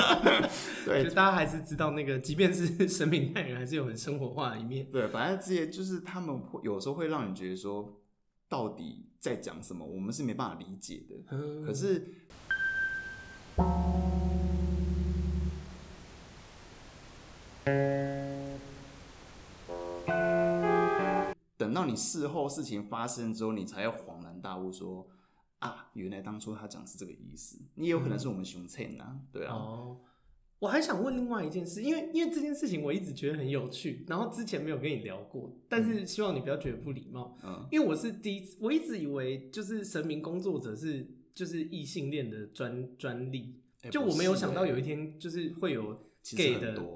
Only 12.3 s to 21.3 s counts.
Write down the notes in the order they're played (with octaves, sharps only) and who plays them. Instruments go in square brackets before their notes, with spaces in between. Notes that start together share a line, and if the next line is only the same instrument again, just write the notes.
[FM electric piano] G6
[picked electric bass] D2 F3 F#3
[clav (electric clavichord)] C#3
[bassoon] F2
[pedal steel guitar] F3 F#5 F#6 [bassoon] A3
[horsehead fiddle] G4 G#5 [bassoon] G#4
[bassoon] D3 [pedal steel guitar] F#3